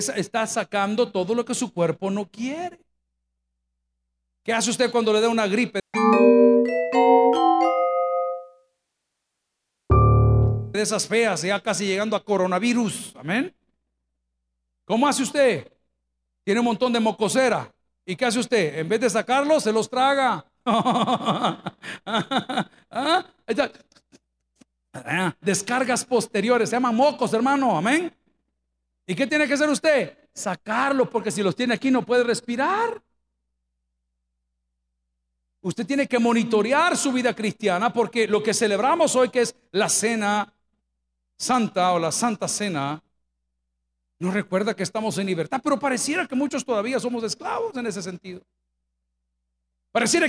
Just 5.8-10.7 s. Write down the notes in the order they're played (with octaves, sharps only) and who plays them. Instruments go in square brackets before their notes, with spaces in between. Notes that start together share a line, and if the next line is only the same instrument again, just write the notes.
[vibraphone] G#3 A#3 A4 G#5 C6 D6
B3 G4 A#4 D5
B4 E5
C4 A#4 C5 F#5 A#5
E4 F#5 G5 C6
C5 F5 D#6
[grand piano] D1 D6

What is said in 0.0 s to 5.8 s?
está sacando todo lo que su cuerpo no quiere. ¿Qué hace usted cuando le da una gripe